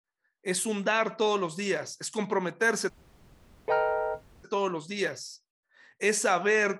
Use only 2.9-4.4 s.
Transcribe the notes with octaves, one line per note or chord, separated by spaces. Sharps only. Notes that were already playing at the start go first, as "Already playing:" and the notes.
A4 B4 D#5 G5 A#5 F6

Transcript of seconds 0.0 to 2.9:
Es un dar todos los días, es comprometerse